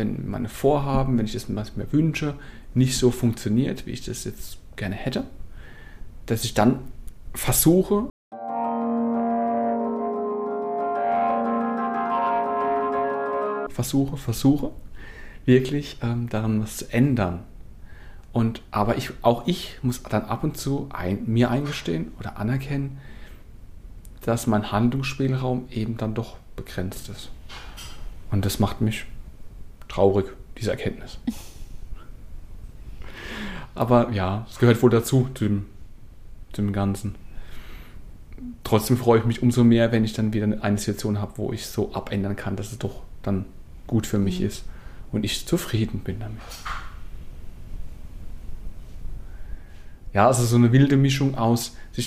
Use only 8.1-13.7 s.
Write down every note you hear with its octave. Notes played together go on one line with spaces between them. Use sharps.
A#2 G5
F3 A#3 C#4 A#5
A#2 D#5
F3 A#3 C#4
A#2 F5
G3 A#3 C#4
A#2
G3 A#3 C#4
C#3
G#3 C4
C#3
G#3 C4
F3
G#3 C#4
F3
G#3 C#4
A#2 G5
G#3 C4 G#5
A#2 C#5
G#3 C4 F4
F3 G#4
C4 G4
F3 G#4
C4 A#4
C#5
C#3 A#4
G#3 C4
C#3
G#3 C4
C#3 C#5
G#3 C#4
C#3 D#5
C#5
G#3 C#4 D#5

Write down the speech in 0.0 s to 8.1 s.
wenn meine Vorhaben, wenn ich das, mir wünsche, nicht so funktioniert, wie ich das jetzt gerne hätte, dass ich dann versuche,